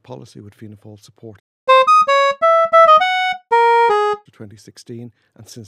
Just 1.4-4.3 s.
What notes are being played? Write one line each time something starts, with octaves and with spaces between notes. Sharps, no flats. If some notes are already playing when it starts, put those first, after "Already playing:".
C5
D#6
C#5
E5
E5
D#5
F#5
A#4
G#4